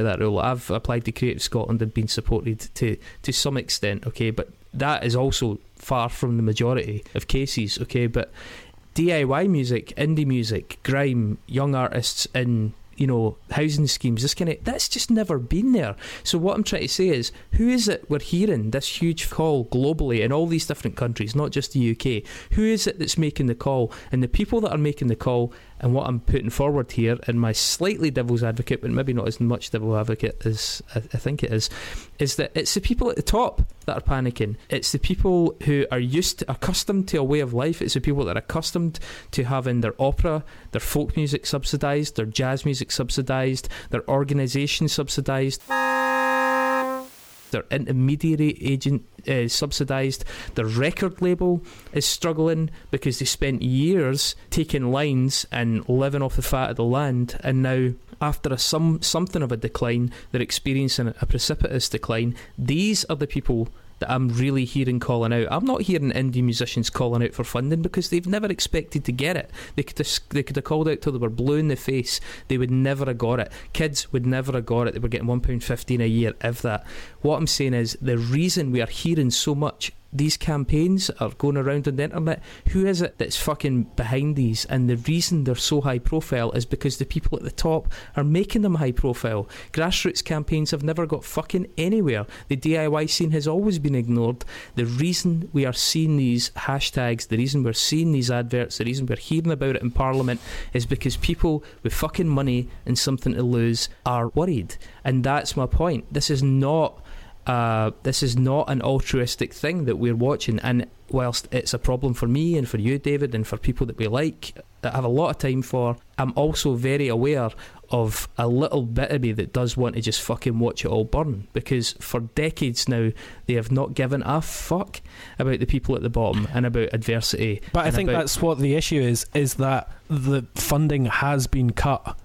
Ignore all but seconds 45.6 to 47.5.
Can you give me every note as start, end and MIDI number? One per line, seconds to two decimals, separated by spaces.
45.70 47.04 60
45.70 46.81 80
45.70 46.81 82
45.70 46.81 87